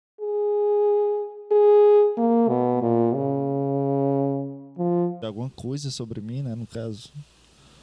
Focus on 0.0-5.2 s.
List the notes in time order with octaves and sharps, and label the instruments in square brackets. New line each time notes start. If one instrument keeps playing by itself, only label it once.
[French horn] G#4
G#4
A#3
B2
A#2
C#3
F3